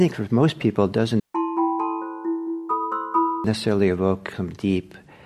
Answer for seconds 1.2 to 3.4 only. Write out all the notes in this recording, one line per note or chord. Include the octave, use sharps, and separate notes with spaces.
E4 A5 C6
E4 G5 B5
A4 A5 C6
C5
E4
E4
A4 B5 D#6
C5 C6 E6
E4 B5 D#6